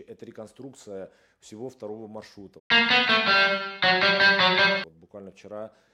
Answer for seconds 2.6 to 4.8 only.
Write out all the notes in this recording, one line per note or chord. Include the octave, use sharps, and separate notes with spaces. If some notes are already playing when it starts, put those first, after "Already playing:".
A#3
B3
A3
G3
F#3
G3
G3
F#3
G3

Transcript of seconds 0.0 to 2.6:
Это реконструкция всего второго маршрута.